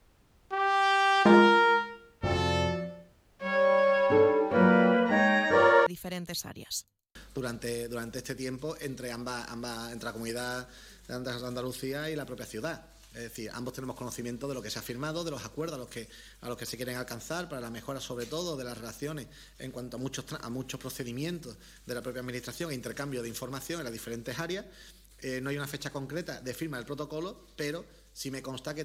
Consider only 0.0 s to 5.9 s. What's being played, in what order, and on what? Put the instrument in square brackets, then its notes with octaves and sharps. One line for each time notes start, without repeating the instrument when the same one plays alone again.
[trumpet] G4
[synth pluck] G#3 F4 [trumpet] A#4
[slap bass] F2 C3 [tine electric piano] F3 F#4 [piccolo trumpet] A4 [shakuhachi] D5
[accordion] G3 [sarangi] C#5
[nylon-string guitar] D4 D#4 A4
[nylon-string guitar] F#3 F4 C#5 [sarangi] A#3 [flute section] B4
[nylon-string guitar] G#3 [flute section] D#4 C#5 G5 [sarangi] A#5
[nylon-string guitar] F4 G4 B4 [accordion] A#4 C#5 D5 [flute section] D6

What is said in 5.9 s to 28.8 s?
diferentes áreas durante, durante este tiempo entre ambas, ambas, entre la comunidad de Andalucía y la propia ciudad. Es decir, ambos tenemos conocimiento de lo que se ha firmado, de los acuerdos a los que, a los que se quieren alcanzar, para la mejora sobre todo de las relaciones en cuanto a muchos, a muchos procedimientos de la propia Administración e intercambio de información en las diferentes áreas. Eh, no hay una fecha concreta de firma del protocolo, pero sí me consta que